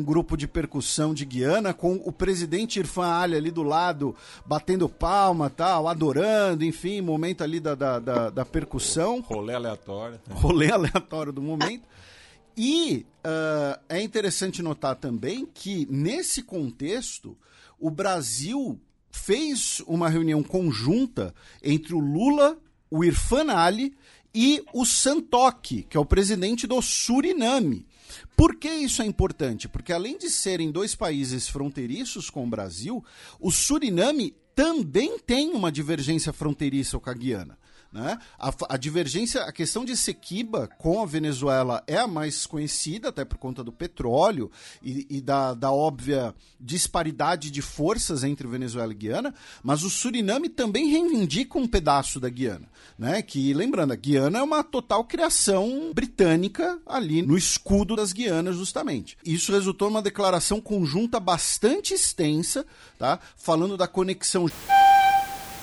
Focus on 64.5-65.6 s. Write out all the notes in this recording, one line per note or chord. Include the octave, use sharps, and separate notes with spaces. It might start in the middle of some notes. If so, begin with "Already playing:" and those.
G5